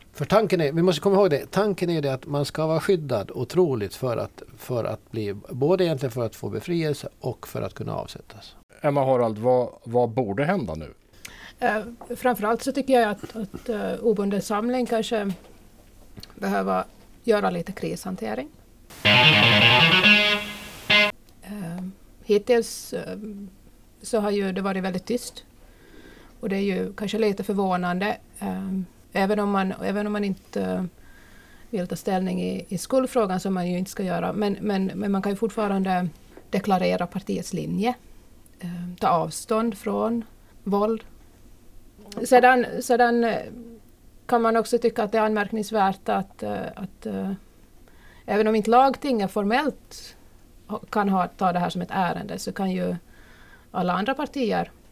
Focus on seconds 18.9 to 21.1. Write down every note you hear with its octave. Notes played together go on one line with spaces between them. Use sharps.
G#2
B2
D#3
G#2
A#2
G#2
A#2
B2
E3
F#3
G#3
G#3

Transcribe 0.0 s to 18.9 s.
För tanken är, vi måste komma ihåg det, tanken är det att man ska vara skyddad otroligt för att, för att bli, både egentligen för att få befrielse och för att kunna avsättas. Emma Harald, vad, vad borde hända nu? Uh, framförallt så tycker jag att, att uh, obunden samling kanske behöver göra lite krishantering.